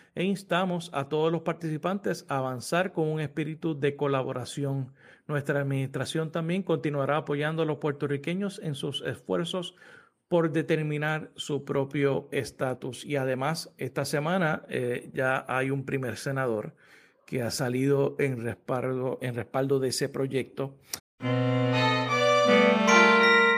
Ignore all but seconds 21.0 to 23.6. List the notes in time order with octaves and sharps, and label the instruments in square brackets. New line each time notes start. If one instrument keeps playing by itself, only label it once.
[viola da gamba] B2 C4
[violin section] A4 D#5
[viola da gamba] B3 [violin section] D5 D6
[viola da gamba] G3 A3 [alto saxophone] B3
[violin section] F4 G5 A5 [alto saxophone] A#4 [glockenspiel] C6 B6 D7
[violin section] A#6 [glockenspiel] B6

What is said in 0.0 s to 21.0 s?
e instamos a todos los participantes a avanzar con un espíritu de colaboración. Nuestra administración también continuará apoyando a los puertorriqueños en sus esfuerzos por determinar su propio estatus. Y además, esta semana eh, ya hay un primer senador que ha salido en respaldo, en respaldo de ese proyecto,